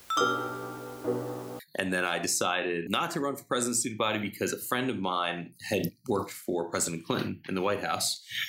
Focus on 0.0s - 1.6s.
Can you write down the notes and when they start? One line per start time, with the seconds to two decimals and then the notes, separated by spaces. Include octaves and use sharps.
0.10 E6
0.17 B1 B2 B3 D4 G4 D6 F6
1.04 B1 B2 B3 D4 G4